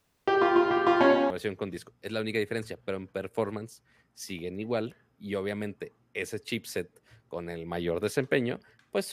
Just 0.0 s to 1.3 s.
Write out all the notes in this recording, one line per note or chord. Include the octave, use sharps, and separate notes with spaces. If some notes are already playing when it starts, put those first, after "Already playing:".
G4
F4
F4
G4
F4
C#4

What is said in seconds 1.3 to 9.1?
versión con disco. Es la única diferencia, pero en performance siguen igual. Y obviamente ese chipset con el mayor desempeño, pues